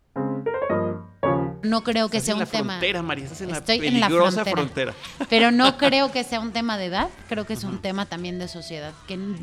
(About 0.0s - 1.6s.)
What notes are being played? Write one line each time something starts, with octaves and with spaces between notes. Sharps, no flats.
C#3 G#3 C4
A#4
C5
C#5
G2 F3 A#3 D#5
D#2 C#3 F3 C#5